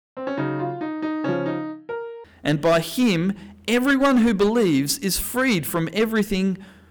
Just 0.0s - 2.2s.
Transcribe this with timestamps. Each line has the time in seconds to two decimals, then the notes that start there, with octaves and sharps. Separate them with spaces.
0.17 C4
0.27 C#4
0.37 C#3 F#3 D#4
0.59 F4
0.81 D#4
1.02 D#4
1.24 C#3 F3 C#4
1.46 D#4
1.89 A#4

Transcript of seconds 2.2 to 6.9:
and by him everyone who believes is freed from everything